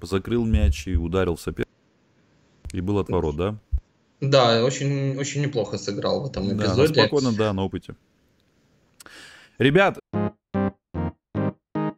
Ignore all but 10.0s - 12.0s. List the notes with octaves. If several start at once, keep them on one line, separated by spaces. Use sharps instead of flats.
G#2 F3 G#3
G2 G3 C4
F2 D#3 A#3
G#2 D#3 G3 C4
D#3 G#3 D#4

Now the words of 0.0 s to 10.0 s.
закрыл мяч и ударил соперника. И был отворот, да? Да, очень, очень неплохо сыграл в этом эпизоде. Да, спокойно, да, на опыте. Ребят,